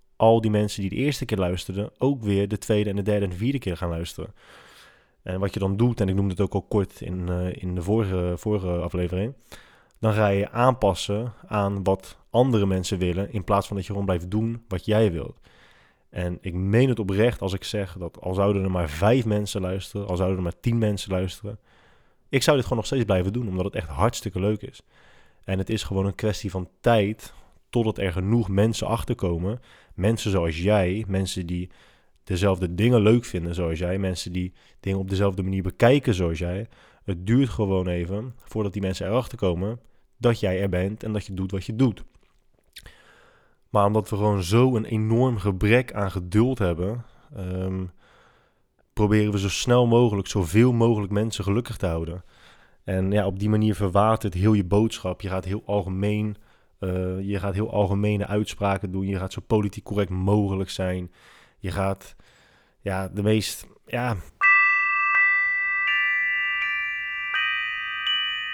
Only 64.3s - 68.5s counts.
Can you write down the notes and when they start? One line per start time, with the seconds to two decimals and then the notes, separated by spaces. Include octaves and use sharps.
64.41 D6 G6 B6 E7
65.14 D6 G6 B6 E7
65.87 A6 D7 F7
66.61 A6 D7 F7
67.34 D#6 G6 A#6 D#7 F#7
68.07 F#7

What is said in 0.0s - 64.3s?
al die mensen die de eerste keer luisterden ook weer de tweede en de derde en de vierde keer gaan luisteren? En wat je dan doet, en ik noemde het ook al kort in, uh, in de vorige, vorige aflevering, dan ga je aanpassen aan wat andere mensen willen, in plaats van dat je gewoon blijft doen wat jij wilt. En ik meen het oprecht als ik zeg dat al zouden er maar vijf mensen luisteren, al zouden er maar tien mensen luisteren, ik zou dit gewoon nog steeds blijven doen, omdat het echt hartstikke leuk is. En het is gewoon een kwestie van tijd totdat er genoeg mensen achterkomen. Mensen zoals jij, mensen die dezelfde dingen leuk vinden zoals jij, mensen die dingen op dezelfde manier bekijken zoals jij. Het duurt gewoon even voordat die mensen erachter komen dat jij er bent en dat je doet wat je doet. Maar omdat we gewoon zo een enorm gebrek aan geduld hebben, ehm, proberen we zo snel mogelijk, zoveel mogelijk mensen gelukkig te houden. En ja, op die manier verwatert heel je boodschap. Je gaat heel algemeen, uh, je gaat heel algemene uitspraken doen. Je gaat zo politiek correct mogelijk zijn. Je gaat, ja, de meest, ja,